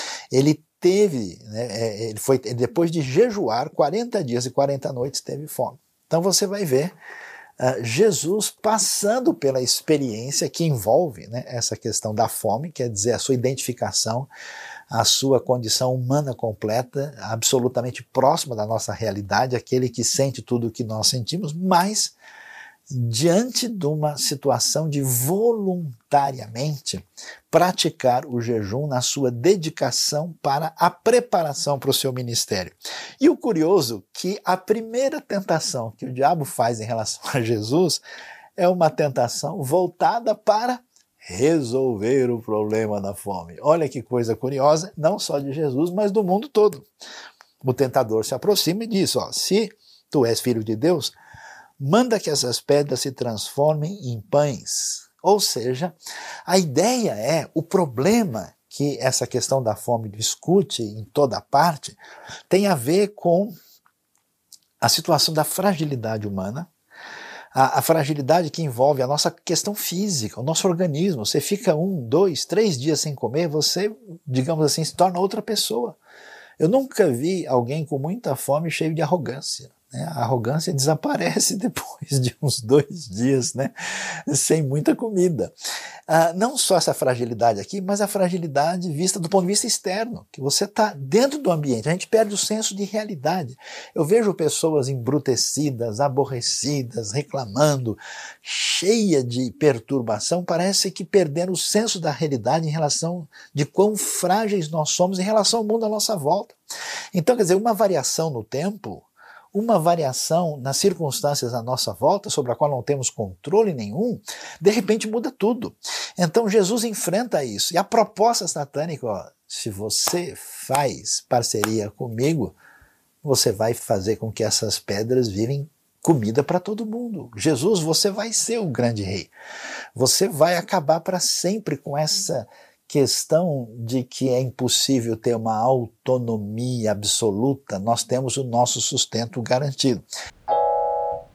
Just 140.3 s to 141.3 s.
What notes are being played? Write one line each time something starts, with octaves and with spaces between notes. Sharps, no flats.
B4 C#5 D5 E5 F#5 G#5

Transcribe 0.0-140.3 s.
ele teve, né, é, ele foi depois de jejuar 40 dias e 40 noites teve fome. Então você vai ver uh, Jesus passando pela experiência que envolve né, essa questão da fome, quer dizer, a sua identificação, a sua condição humana completa, absolutamente próxima da nossa realidade, aquele que sente tudo o que nós sentimos, mas diante de uma situação de voluntariamente praticar o jejum na sua dedicação para a preparação para o seu ministério. E o curioso que a primeira tentação que o diabo faz em relação a Jesus é uma tentação voltada para resolver o problema da fome. Olha que coisa curiosa, não só de Jesus, mas do mundo todo. O tentador se aproxima e diz: ó, se tu és filho de Deus, manda que essas pedras se transformem em pães. Ou seja, a ideia é o problema que essa questão da fome discute em toda parte tem a ver com a situação da fragilidade humana, a, a, fragilidade que envolve a nossa questão física, o nosso organismo. Você fica um, dois, três dias sem comer, você, digamos assim, se torna outra pessoa. Eu nunca vi alguém com muita fome cheio de arrogância. Né? A arrogância desaparece depois de uns dois dias, né? sem muita comida. Ah, não só essa fragilidade aqui, mas a fragilidade vista do ponto de vista externo, que você está dentro do ambiente, a gente perde o senso de realidade. Eu vejo pessoas embrutecidas, aborrecidas, reclamando, cheia de perturbação, parece que perderam o senso da realidade em relação de quão frágeis nós somos em relação ao mundo à nossa volta. Então, quer dizer, uma variação no tempo uma variação nas circunstâncias à nossa volta, sobre a qual não temos controle nenhum, de repente muda tudo. Então Jesus enfrenta isso. E a proposta satânica, ó, se você faz parceria comigo, você vai fazer com que essas pedras virem comida para todo mundo. Jesus, você vai ser o grande rei. Você vai acabar para sempre com essa questão de que é impossível ter uma autonomia absoluta, nós temos o nosso sustento garantido.